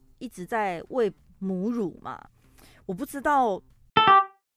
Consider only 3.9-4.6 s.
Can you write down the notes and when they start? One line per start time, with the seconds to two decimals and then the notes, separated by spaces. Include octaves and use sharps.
3.97 A4
4.07 G4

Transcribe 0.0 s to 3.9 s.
一直在喂。母乳嘛，我不知道，